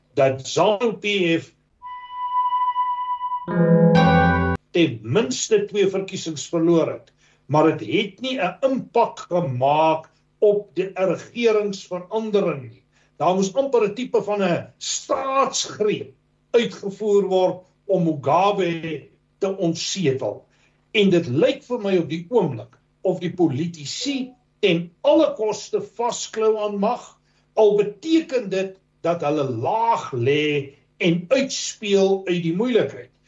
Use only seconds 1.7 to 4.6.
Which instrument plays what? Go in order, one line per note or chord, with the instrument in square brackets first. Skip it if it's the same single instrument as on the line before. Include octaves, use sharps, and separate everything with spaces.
[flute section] B5
[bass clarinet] E3 [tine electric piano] F3 G#3
[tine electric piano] F2 [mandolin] G4 C#5 [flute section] B4 G5 B5